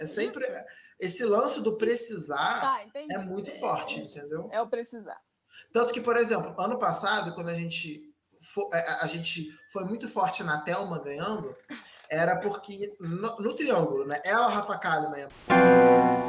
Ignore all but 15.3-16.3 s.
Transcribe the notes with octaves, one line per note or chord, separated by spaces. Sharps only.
B2 F3 F#3 C4 F4 B4 D5 G5